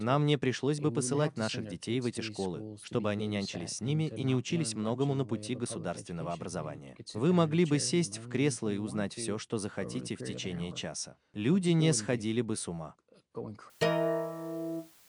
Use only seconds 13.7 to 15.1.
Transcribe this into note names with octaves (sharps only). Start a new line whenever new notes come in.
E3 A#4 D#5